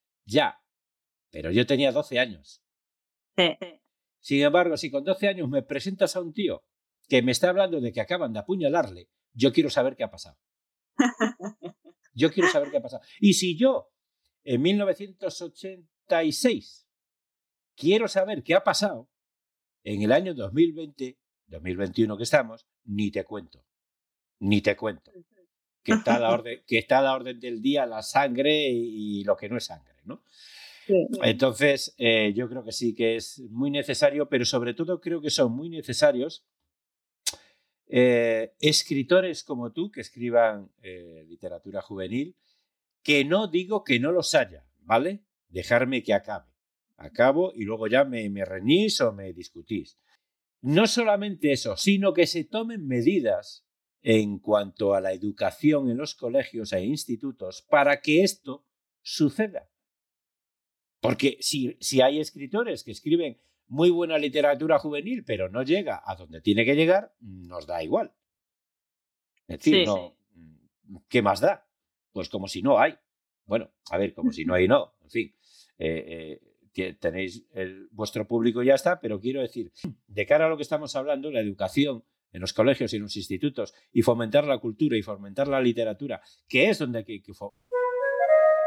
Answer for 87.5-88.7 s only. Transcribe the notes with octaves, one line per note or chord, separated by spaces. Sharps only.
B4
C#5
F5
D#5